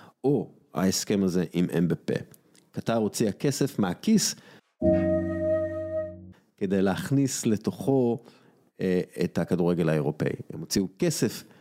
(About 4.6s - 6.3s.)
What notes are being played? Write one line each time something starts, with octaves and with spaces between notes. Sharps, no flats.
F#2 E3 B3 D#5